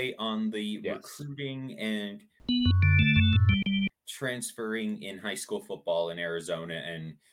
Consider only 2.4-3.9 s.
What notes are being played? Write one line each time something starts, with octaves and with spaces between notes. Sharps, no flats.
B3
F#2
D3
A3
F#2
A2
G3
G3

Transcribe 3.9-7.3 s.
transferring in high school football in Arizona and